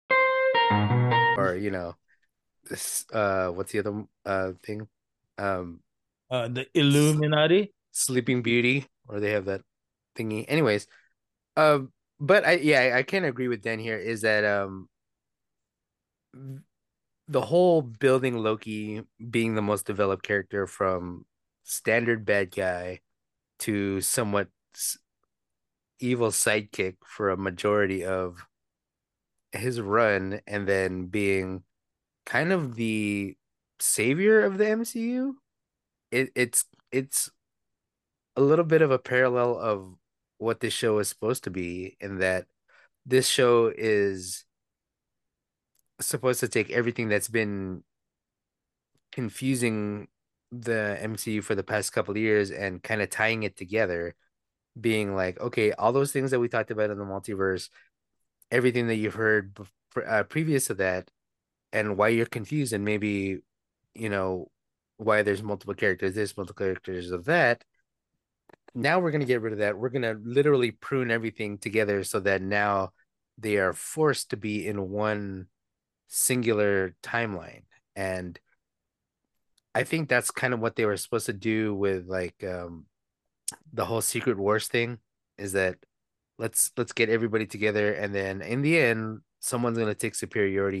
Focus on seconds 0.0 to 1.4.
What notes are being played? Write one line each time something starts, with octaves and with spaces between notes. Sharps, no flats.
C5
A#4
G#2
B2
A#4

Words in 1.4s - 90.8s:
Or you know, this uh, what's the other uh thing? Um, Uh, the Illuminati. Sleeping Beauty, or they have that thingy. Anyways, um, but I yeah, I, can agree with Dan here. Is that um, the whole building Loki being the most developed character from standard bad guy to somewhat evil sidekick for a majority of his run, and then being kind of the savior of the MCU. It it's it's a little bit of a parallel of what this show is supposed to be in that this show is supposed to take everything that's been confusing the MCU for the past couple years and kind of tying it together, being like, okay, all those things that we talked about in the multiverse, everything that you've heard bef- uh, previous to that, and why you're confused, and maybe, you know, why there's multiple characters, this, multiple characters of that. Now we're gonna get rid of that. We're gonna literally prune everything together so that now they are forced to be in one singular timeline. And I think that's kind of what they were supposed to do with like um the whole Secret Wars thing is that let's let's get everybody together and then in the end someone's going to take superiority